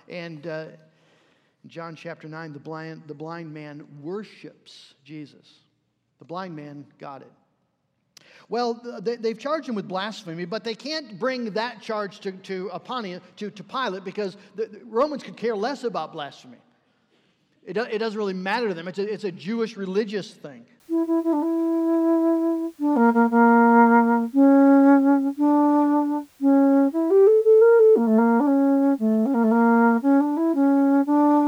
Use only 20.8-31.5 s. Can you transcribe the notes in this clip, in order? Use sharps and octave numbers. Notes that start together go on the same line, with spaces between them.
E4
E4
E4
D4
E4
D4
A#3
A#3
A#3
C#4
D4
C#4
E4
G4
A4
A4
A#4
A4
A#3
A3
A#3
D4
C#4
A3
C#4
A#3
A3
A#3
C#4
D4
E4
C#4
D4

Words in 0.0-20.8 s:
And uh, in John chapter 9, the blind, the blind man worships Jesus. The blind man got it. Well, they've charged him with blasphemy, but they can't bring that charge to, to, Pontius, to, to Pilate because the Romans could care less about blasphemy. It, it doesn't really matter to them. It's a, it's a Jewish religious thing.